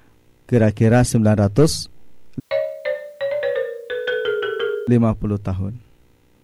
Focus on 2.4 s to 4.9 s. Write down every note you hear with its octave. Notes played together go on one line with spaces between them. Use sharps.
C#5 D#5
C5 D5
C#5
D5
B4 C#5
A#4 C5
A4 B4
A4 B4
G#4 A#4
G4 A4
G#4 A#4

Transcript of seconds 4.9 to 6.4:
tahun.